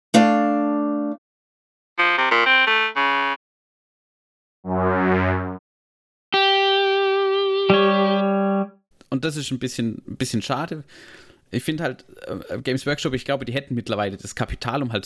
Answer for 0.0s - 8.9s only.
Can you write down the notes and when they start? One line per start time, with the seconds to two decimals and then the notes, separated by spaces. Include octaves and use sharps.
0.14 A3 D4 F5
1.98 F3
2.18 C3
2.31 A#2
2.46 C4
2.67 A3
2.96 C#3
4.64 F#2
6.34 G4
7.70 G3 C#5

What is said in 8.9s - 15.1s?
und das ist ein bisschen, ein bisschen schade, ich finde halt, äh, Games Workshop, ich glaube, die hätten mittlerweile das Kapital, um halt